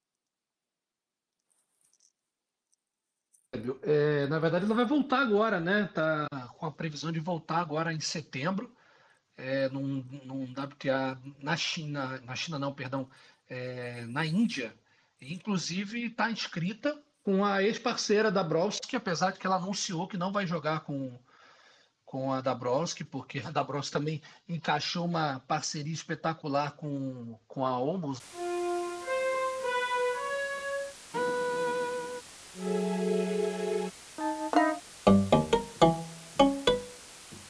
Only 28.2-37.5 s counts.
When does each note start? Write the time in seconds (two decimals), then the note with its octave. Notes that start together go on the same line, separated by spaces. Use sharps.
28.35 F4
29.05 C5
29.63 B4
30.15 C#5
31.15 B4
32.53 F#3 G#4 A4 E5 G#5
34.18 D#4 D#5 A5
34.53 D4 D#4 E5 F5 B5
35.07 G2
35.33 D#2
35.53 A#4
35.82 E3
36.40 C#4
36.67 B4